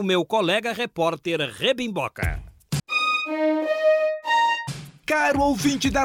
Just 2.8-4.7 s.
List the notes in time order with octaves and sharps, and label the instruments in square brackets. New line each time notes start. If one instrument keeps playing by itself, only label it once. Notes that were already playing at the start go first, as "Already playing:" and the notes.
[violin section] D#6
D#4
D#5
A#5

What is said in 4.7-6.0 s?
Caro ouvinte da